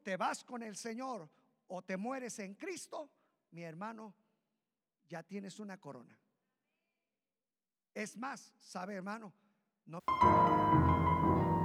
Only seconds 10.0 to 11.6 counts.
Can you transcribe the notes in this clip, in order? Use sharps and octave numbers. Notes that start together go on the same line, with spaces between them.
C6
G#1 G#2 F3 A#3 D#4 B5
B5
F1 E2 C3 D#3 G#3 B5
C6
B5
A1 G2 D#3 F#3 B3
A#5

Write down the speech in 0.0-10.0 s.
te vas con el Señor o te mueres en Cristo, mi hermano, ya tienes una corona. Es más, sabe hermano, no